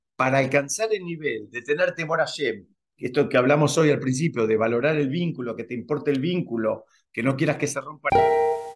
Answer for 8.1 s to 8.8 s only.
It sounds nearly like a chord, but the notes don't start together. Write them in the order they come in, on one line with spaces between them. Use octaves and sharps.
G5 A#4 E5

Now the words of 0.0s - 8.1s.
para alcanzar el nivel de tener temor a Shem, esto que hablamos hoy al principio, de valorar el vínculo, que te importe el vínculo, que no quieras que se rompa